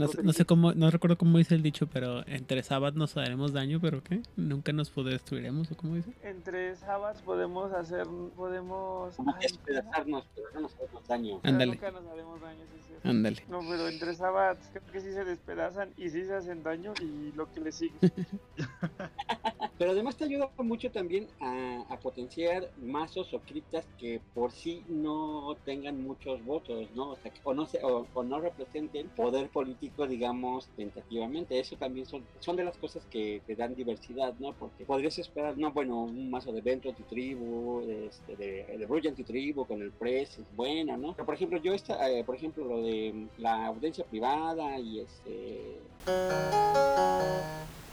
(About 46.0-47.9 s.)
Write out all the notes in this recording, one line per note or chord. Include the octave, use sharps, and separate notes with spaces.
F#3
D#3
G#4
C#4
F#3
D#3